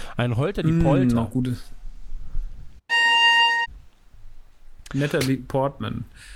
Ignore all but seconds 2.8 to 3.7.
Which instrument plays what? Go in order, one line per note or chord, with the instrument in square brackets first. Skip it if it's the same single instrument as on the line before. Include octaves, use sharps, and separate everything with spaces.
[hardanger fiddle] A#5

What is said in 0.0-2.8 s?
Ein Holter die Mm, Polter. auch gute.